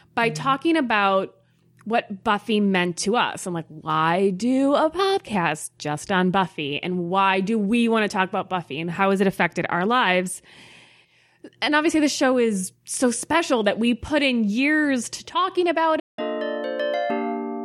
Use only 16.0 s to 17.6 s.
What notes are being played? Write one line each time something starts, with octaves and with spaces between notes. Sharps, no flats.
A#3 D4 F4 A4 D#5
D5
C5
D5
F5
A#3 D4 G4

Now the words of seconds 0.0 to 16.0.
by talking about what Buffy meant to us. I'm like, why do a podcast just on Buffy? And why do we want to talk about Buffy? And how has it affected our lives? And obviously the show is so special that we put in years to talking about